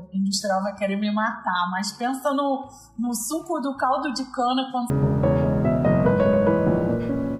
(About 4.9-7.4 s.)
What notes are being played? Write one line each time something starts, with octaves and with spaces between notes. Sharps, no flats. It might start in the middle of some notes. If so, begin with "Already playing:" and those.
Already playing: E1 E2 C#3
E1
E2 C#5
G#3
B2 E5
F#1 D#5
G#2 B4
C#5
G#3
C#5
E3 B4
A#1
A#2
C#4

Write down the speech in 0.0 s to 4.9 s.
industrial vai querer me matar, mas pensa no, no suco do caldo de cana quando